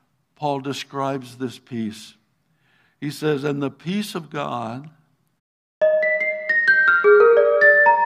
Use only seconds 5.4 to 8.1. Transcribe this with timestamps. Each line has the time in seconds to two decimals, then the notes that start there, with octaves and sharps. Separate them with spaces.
5.81 D#5
6.03 B6
6.20 C7
6.49 A#6
6.68 G6
6.88 F6
7.04 G#4
7.20 A#4
7.37 D5
7.61 A6
7.86 A#5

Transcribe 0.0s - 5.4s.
Paul describes this peace. He says, And the peace of God,